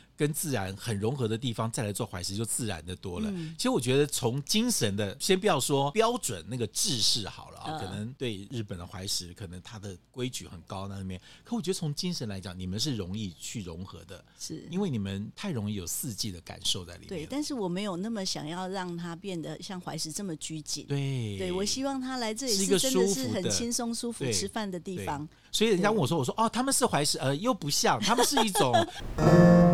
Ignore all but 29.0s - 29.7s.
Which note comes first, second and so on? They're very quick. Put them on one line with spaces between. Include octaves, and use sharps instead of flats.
D#3 A2 F3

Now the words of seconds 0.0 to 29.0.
跟自然很融合的地方，再来做怀石就自然的多了。嗯、其实我觉得从精神的，先不要说标准那个制式好了啊，呃、可能对日本的怀石，可能它的规矩很高那里面。可我觉得从精神来讲，你们是容易去融合的，是因为你们太容易有四季的感受在里面。对，但是我没有那么想要让它变得像怀石这么拘谨。对，对我希望他来这里是真的是很轻松舒服吃饭的地方。所以人家问我说：“我说哦，他们是怀石，呃，又不像，他们是一种